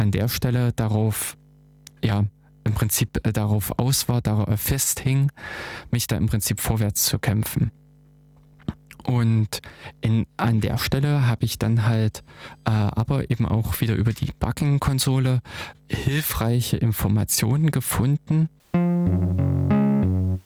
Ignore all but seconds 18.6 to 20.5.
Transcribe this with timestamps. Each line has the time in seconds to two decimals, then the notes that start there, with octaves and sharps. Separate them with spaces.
18.74 F3
19.06 F#2
19.38 C#3
19.70 G#3
20.03 F#2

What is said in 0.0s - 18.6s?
an der Stelle darauf, ja, im Prinzip äh, darauf aus war, darauf festhing, mich da im Prinzip vorwärts zu kämpfen. Und in, an der Stelle habe ich dann halt äh, aber eben auch wieder über die Bugging-Konsole hilfreiche Informationen gefunden.